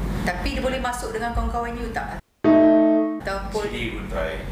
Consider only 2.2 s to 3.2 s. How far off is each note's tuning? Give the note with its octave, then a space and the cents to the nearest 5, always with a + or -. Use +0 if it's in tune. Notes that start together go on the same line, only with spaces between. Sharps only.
A3 +0 D#4 +0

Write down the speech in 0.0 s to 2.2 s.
Tapi dia boleh masuk dengan kawan-kawan you tak?